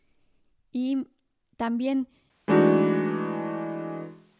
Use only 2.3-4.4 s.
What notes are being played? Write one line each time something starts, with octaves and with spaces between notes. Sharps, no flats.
E3 G#3 A3 D4 D#4 F#4